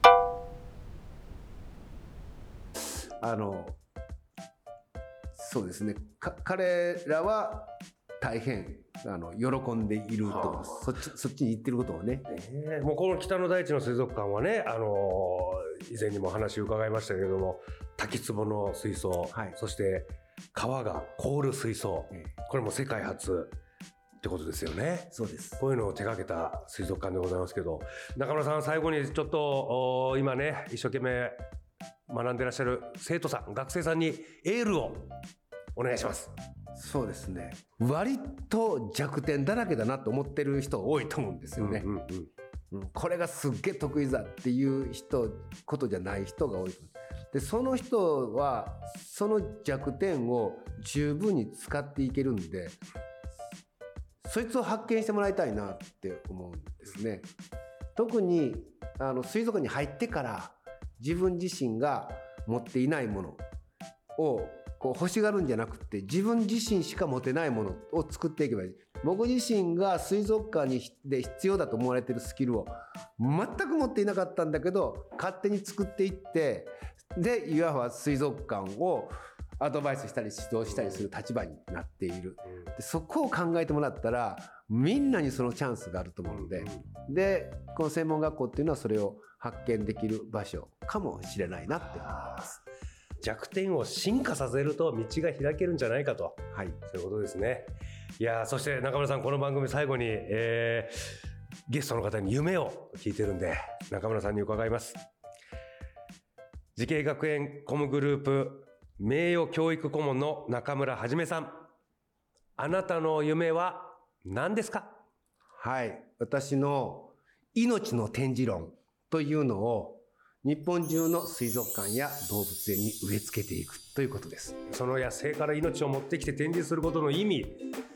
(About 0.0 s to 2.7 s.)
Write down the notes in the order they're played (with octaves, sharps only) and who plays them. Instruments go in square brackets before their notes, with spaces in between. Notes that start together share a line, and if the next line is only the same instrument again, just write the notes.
[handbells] B4 F5 G5 B5 D6